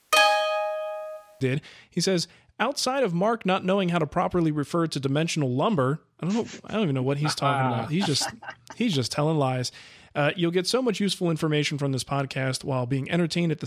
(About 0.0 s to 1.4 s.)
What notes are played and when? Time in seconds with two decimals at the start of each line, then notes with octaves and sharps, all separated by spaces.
0.13 D#5 G#5